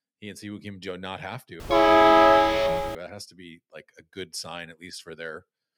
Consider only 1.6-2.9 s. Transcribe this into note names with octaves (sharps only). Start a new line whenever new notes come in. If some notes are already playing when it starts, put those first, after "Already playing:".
E3 E4 G#4 C#5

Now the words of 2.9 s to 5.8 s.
That has to be like a good sign, at least for their